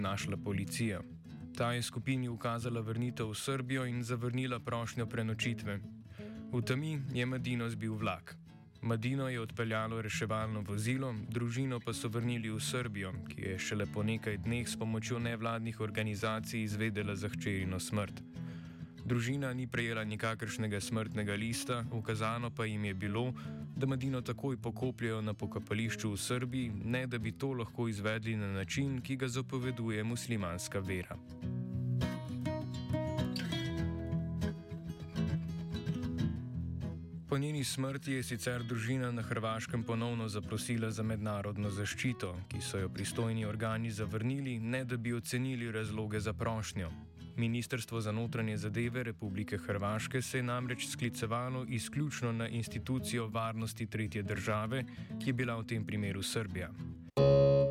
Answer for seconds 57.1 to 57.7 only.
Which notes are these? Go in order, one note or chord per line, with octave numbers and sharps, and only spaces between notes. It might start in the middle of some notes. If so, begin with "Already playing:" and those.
C#2